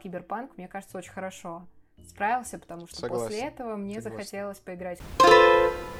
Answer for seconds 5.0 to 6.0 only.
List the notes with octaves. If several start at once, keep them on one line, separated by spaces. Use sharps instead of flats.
F4 A4 B4 C5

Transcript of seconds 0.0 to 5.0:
Киберпанк, мне кажется, очень хорошо справился, потому что Согласен. после этого мне Согласен. захотелось поиграть